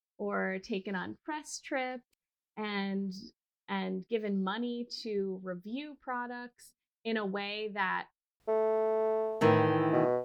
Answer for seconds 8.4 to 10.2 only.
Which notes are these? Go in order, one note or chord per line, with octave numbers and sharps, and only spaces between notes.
A3
A2 D#3 E3
B2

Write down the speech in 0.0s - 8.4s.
or taken on press trips and and given money to review products in a way that